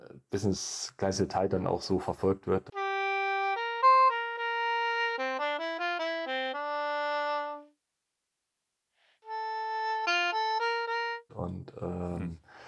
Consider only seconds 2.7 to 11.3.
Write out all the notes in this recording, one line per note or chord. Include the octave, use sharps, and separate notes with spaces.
G4
A#4
C5
A#4
A#4
C4
D4
E4
F4
E4
C4
D4
A4
F4
A4
A#4
A#4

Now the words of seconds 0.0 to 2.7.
bis ins kleinste Detail dann auch so verfolgt wird.